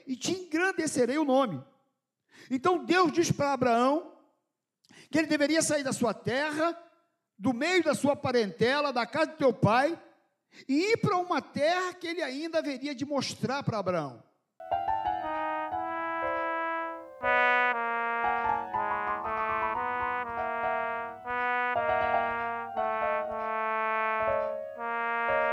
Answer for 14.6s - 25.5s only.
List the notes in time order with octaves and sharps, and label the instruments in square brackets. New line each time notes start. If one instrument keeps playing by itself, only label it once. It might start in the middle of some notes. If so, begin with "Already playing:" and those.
Already playing: [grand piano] E5 F#5
F5 G5
G5 A5
F#5 G#5
[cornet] D#4
[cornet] E4 [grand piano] F#5 G#5
[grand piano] C5 D5
[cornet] B3 [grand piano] C#5 D#5
[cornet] A#3
[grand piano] F#5 G#5
A5
G#5 A#5
[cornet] G#3 [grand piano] A5 B5
[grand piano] B5 C#6
C6 D6
[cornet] A3 [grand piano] C#6 D#6
[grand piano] C#6 D#6
C6 D6
B5 C#6
[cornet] B3 [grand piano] A#5 C6
[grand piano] A#5 C6
[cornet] A#3
[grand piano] E5 F#5
E5 F#5
[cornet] B3
[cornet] A#3 [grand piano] D#5 F5
[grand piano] E5 F#5
E5 F#5
F5 G5
[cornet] A3 [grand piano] E5 F#5
[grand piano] D#5 F5
[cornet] A3
[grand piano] E5
C#5 D#5
[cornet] A#3
[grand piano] C#5 D#5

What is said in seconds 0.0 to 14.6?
e te engrandecerei o nome. Então Deus diz para Abraão que ele deveria sair da sua terra, do meio da sua parentela, da casa de teu pai, e ir para uma terra que ele ainda haveria de mostrar para Abraão.